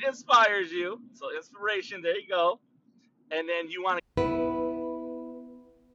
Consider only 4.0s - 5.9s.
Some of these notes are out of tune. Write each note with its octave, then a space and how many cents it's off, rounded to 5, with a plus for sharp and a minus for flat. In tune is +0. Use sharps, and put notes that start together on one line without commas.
B3 +15 E4 -5 B4 +0